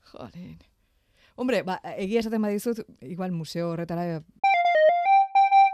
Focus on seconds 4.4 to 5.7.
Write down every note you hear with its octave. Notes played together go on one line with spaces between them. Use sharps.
G5
F5
F5
D#5
F5
G5
G5
G5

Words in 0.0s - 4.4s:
Joren. Hombre, ba, egia esaten badizut, igual museo horretara